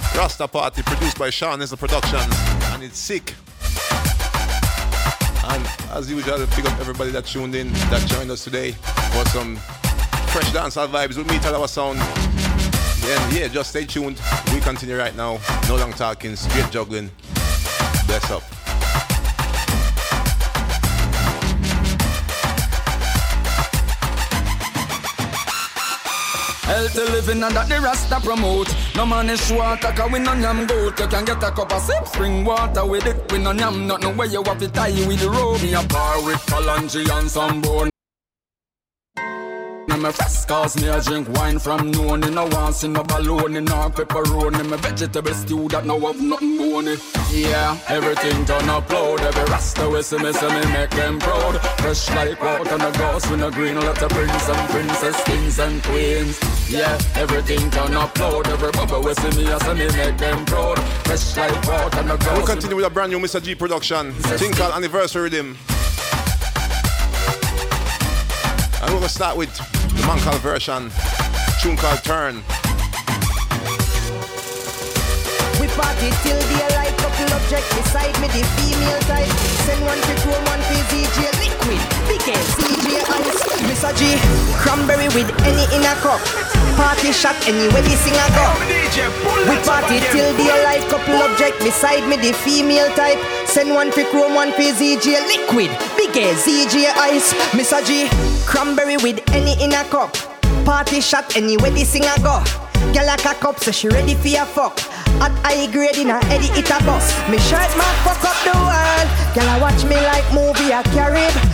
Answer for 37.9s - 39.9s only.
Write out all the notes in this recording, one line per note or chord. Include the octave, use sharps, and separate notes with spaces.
F#3 A3 F#4 C5 A#5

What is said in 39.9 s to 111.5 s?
Me fresh cause me a drink wine from noon. No want see no baloney, no pepperoni. Me vegetable stew that no have nothing bony. Yeah, everything done upload. Every Rasta we see me, see me make them proud. Fresh like water on the grass with no green letter prince and princess, kings and queens. Yeah, everything done upload. Every bubble we see me, I see me make them proud. Fresh like water the grass. We'll continue with a brand new Mr. G production. Thing called Anniversary Riddim. And we're gonna start with the Mankal version. Tune called Turn. Party till daylight. Couple object beside me, the female type. Send one for chrome, one for ZJ liquid. Big ZJ ice. Mr. G, cranberry with any in a cup. Party shot anywhere we sing a go. We party till daylight. Couple object beside me, the female type. Send one for chrome, one for ZJ liquid. Big ZJ ice. Mr. G, cranberry with any in a cup. Party shot anywhere the singer go. Girl like a cock up so she ready for your fuck. At high grade in a Eddie it a bus. Me shirt man fuck up the world. Girl a watch me like movie a Carib.